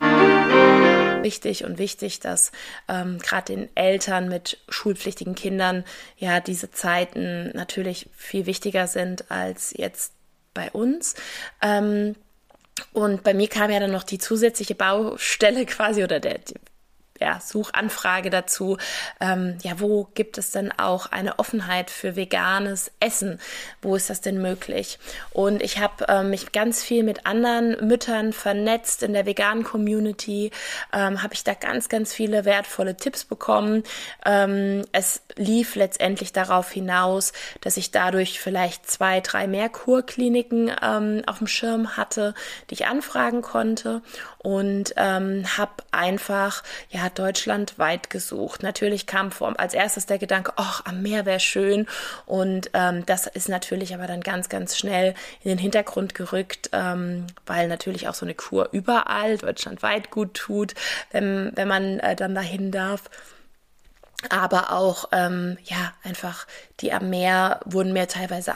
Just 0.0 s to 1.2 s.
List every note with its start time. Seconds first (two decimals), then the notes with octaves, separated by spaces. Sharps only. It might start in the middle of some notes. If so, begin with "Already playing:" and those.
Already playing: D#3 A#3 D4
0.16 G4
0.49 D#3 G3 C4
0.80 F4